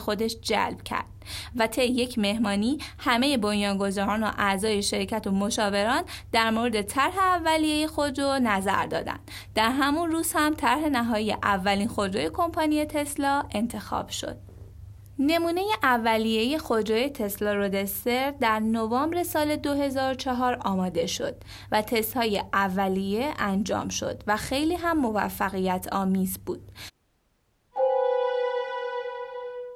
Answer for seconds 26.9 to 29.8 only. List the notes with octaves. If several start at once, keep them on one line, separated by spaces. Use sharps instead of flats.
B4 C5 G5 G#5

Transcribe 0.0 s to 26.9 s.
خودش جلب کرد و طی یک مهمانی همه بنیانگذاران و اعضای شرکت و مشاوران در مورد طرح اولیه خودرو نظر دادند در همون روز هم طرح نهایی اولین خودروی کمپانی تسلا انتخاب شد. نمونه اولیه خودروی تسلا رودستر در نوامبر سال 2004 آماده شد و تست های اولیه انجام شد و خیلی هم موفقیت آمیز بود.